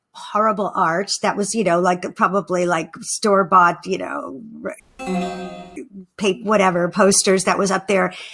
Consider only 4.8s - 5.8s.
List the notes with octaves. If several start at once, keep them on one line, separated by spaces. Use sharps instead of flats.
C4
F#3
F3
D#4